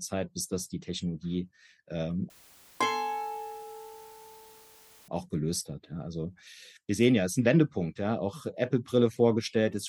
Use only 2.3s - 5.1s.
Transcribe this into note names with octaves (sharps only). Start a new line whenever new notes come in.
A4 G#5 C6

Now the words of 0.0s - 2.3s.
Zeit, bis das die Technologie ähm,